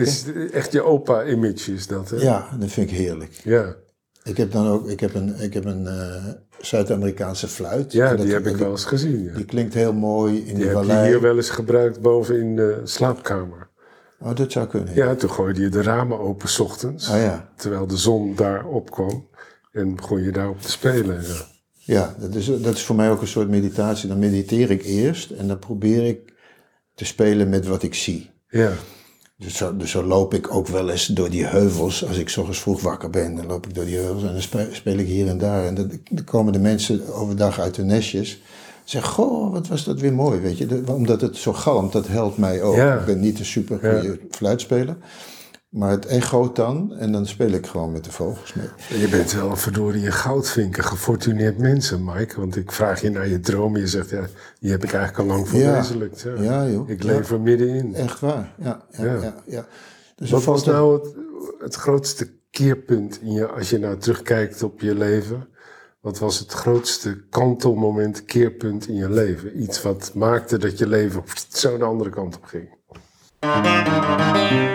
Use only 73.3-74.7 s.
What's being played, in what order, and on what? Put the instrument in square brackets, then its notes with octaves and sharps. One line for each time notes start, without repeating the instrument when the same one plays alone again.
[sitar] D3
[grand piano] G#2
[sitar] F3
[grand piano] G2 [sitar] D#3
[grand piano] G2 [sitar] D3
[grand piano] G#2 [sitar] D#3
[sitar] G3
[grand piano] C3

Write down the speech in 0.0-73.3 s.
is echt je opa-image, is dat, hè? Ja, dat vind ik heerlijk. Ja, Ik heb dan ook, ik heb een, ik heb een eh, Zuid-Amerikaanse fluit. ja dat- die heb ik die- wel eens gezien. Ja. Die klinkt heel mooi in Die de heb je vallei. hier wel eens gebruikt boven in de slaapkamer. Oh, dat zou kunnen. Ja, toen gooide je de ramen open 's ochtends, Ah ja. terwijl de zon daar opkwam. En begon je daarop te spelen. en zo. Ja, dat is, dat is voor mij ook een soort meditatie. Dan mediteer ik eerst en dan probeer ik te spelen met wat ik zie. Ja, Dus zo, dus zo loop ik ook wel eens door die heuvels. Als ik s ochtends vroeg wakker ben, dan loop ik door die heuvels en dan spe- speel ik hier en daar. En dan, dan komen de mensen overdag uit hun nestjes. Zeggen, goh, wat was dat weer mooi, weet je. De- omdat het zo galmt, dat helpt mij ook. Ja. Ik ben niet een super goede fluitspeler. Maar het echoot dan en dan speel ik gewoon met de vogels mee. je bent wel verdorie een goudvink, een gefortuneerd mensen, Mike. Want ik vraag je naar je droom en je zegt, ja, die heb ik eigenlijk al lang verwezenlijkt. Ja. Ja, joh. Ik leef er middenin. Echt waar, ja. ja, Ja. ja. Dus Wat was nou het, het grootste keerpunt in je, als je nou terugkijkt op je leven? Wat was het grootste kantelmoment, keerpunt in je leven? Iets wat maakte dat je leven zo de andere kant op ging.